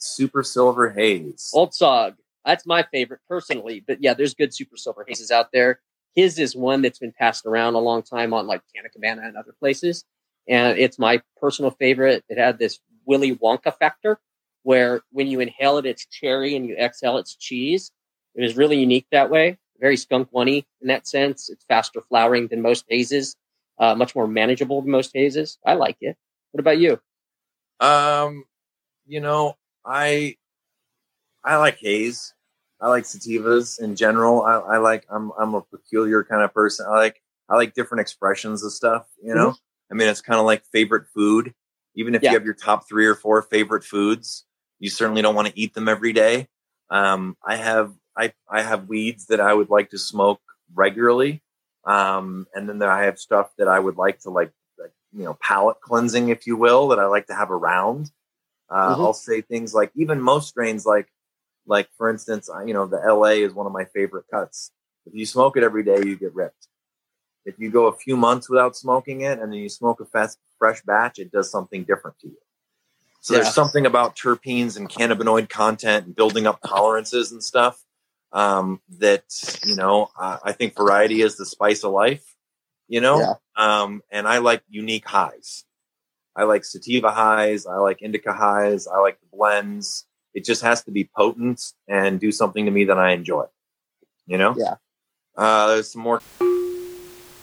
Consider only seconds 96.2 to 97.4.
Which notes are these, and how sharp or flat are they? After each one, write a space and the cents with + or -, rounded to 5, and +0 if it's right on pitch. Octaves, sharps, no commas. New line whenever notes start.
F4 +40